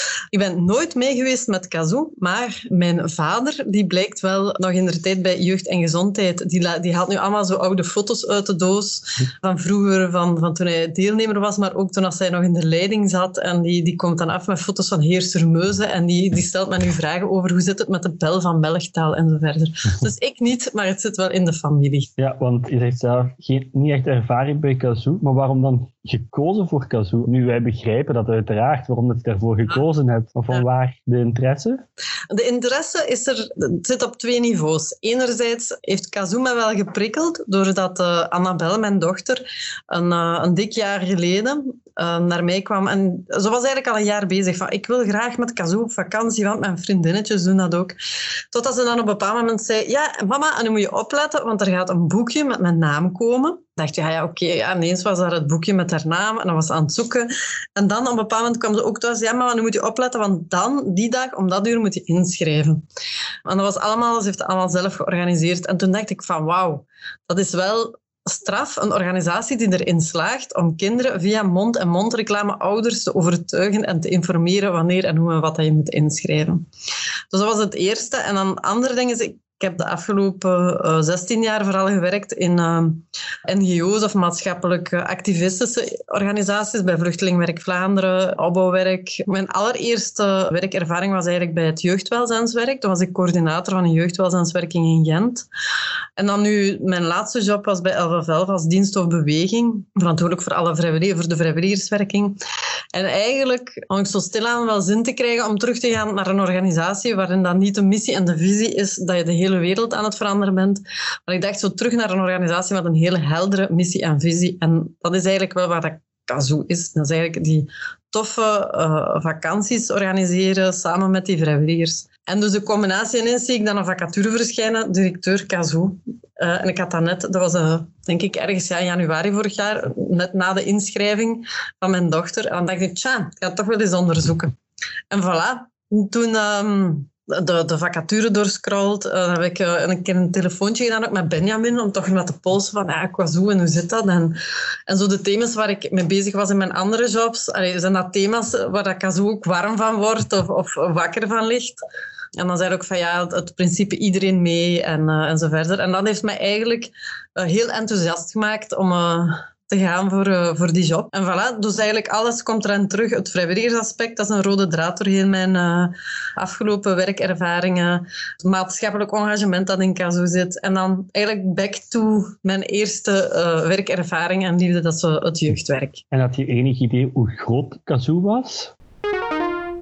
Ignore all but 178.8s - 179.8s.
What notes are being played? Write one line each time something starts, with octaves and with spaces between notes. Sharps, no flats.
G#4
F#4
A#4
D#4
F4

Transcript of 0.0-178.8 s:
Ik ben nooit mee geweest met Kazoo, maar mijn vader, die blijkt wel nog in de tijd bij Jeugd en Gezondheid, die, die haalt nu allemaal zo oude foto's uit de doos van vroeger, van, van toen hij deelnemer was, maar ook toen als hij nog in de leiding zat. En die, die komt dan af met foto's van heer Surmeuze en die, die stelt me nu vragen over hoe zit het met de bel van En zo verder. Dus ik niet, maar het zit wel in de familie. Ja, want je zegt zelf geen, niet echt ervaring bij Kazoo, maar waarom dan gekozen voor Kazoo? Nu, wij begrijpen dat uiteraard, waarom dat je daarvoor gekozen hebt. Maar van waar de interesse? De interesse is er, zit op twee niveaus. Enerzijds heeft Kazoo me wel geprikkeld, doordat uh, Annabel, mijn dochter, een, uh, een dik jaar geleden uh, naar mij kwam. En ze was eigenlijk al een jaar bezig van, ik wil graag met Kazoo op vakantie, want mijn vriendinnetjes doen dat ook. Totdat ze dan op een bepaald moment zei, ja, mama, en nu moet je opletten, want er gaat een boekje met mijn naam komen dacht je, ja, ja oké, ja, ineens was daar het boekje met haar naam en dan was ze aan het zoeken. En dan op een bepaald moment kwam ze ook thuis, ja, maar nu moet je opletten, want dan, die dag, om dat uur moet je inschrijven. En dat was allemaal, ze heeft het allemaal zelf georganiseerd. En toen dacht ik van, wauw, dat is wel straf, een organisatie die erin slaagt om kinderen via mond- en mondreclame ouders te overtuigen en te informeren wanneer en hoe en wat je moet inschrijven. Dus dat was het eerste. En dan andere dingen, ik heb de afgelopen uh, eh, 16 jaar vooral gewerkt in eh, NGO's of maatschappelijk activistische organisaties, bij Vluchtelingenwerk Vlaanderen, opbouwwerk. Mijn allereerste werkervaring was eigenlijk bij het jeugdwelzijnswerk. Toen was ik coördinator van een jeugdwelzijnswerking in Gent. En dan nu, mijn laatste job was bij LVL als dienst of beweging, verantwoordelijk voor, alle vrijwilligers, voor de vrijwilligerswerking. En eigenlijk had ik zo stilaan wel zin te krijgen om terug te gaan naar een organisatie waarin dat niet de missie en de visie is dat je de hele wereld aan het veranderen bent. Maar ik dacht zo terug naar een organisatie met een hele heldere missie en visie. En dat is eigenlijk wel waar dat is. Dat is eigenlijk die toffe uh, vakanties organiseren samen met die vrijwilligers. En dus de combinatie ineens zie ik dan een vacature verschijnen, directeur Kazoo. Uh, en ik had dat net, dat was uh, denk ik ergens ja, in januari vorig jaar, net na de inschrijving van mijn dochter. En dan dacht ik, tja, ik ga het toch wel eens onderzoeken. En voilà, toen... Um, de, de vacature doorscrollt. Uh, dan heb ik uh, een keer een telefoontje gedaan ook met Benjamin om toch met te polsen van ja, Kwazoo en hoe zit dat? En, en zo de thema's waar ik mee bezig was in mijn andere jobs, zijn dat thema's waar dat Kazoo ook warm van wordt of, of wakker van ligt. En dan zei ik ook van ja, het, principe iedereen mee en, uh, en zo verder. En dat heeft mij eigenlijk heel enthousiast gemaakt om te gaan voor, uh, voor die job. En voilà, dus eigenlijk alles komt eraan terug. Het vrijwilligersaspect, dat is een rode draad doorheen mijn uh, afgelopen werkervaringen. Het maatschappelijk engagement dat in Kazoo zit. En dan eigenlijk back to mijn eerste uh, werkervaring en liefde, dat is het jeugdwerk. En had je enig idee hoe groot Kazoo was?